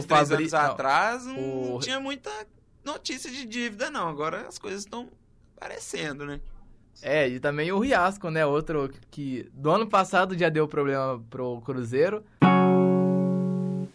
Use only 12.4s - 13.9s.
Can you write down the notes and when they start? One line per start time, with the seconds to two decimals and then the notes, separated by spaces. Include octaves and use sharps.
12.42 C#3 F#3 C#4 F#4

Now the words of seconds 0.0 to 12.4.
o três Fabri- anos atrás, não, o- não tinha muita notícia de dívida não. Agora as coisas estão aparecendo, né? É, e também o Riasco, né? Outro que do ano passado já deu problema pro Cruzeiro.